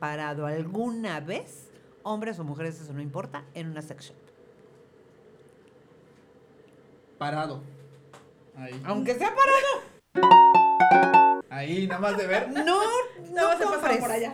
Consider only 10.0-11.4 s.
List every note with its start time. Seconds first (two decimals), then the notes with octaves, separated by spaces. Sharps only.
10.15 C#4 F#4
10.23 B5
10.31 A#5
10.54 A5
10.80 F#5
10.91 C#4 F#4 A#4 G5
11.03 G#5
11.14 A5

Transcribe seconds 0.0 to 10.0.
parado alguna vez, hombres o mujeres, eso no importa, en una sex shop. Parado. Ahí. Aunque sea parado.